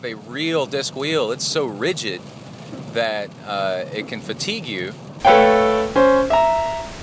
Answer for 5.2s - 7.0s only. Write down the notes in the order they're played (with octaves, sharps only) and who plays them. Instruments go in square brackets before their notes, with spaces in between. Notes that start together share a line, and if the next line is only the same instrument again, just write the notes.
[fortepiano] A3 A4 B4 C#5 F5 G5
C#4 C5
E5 A#5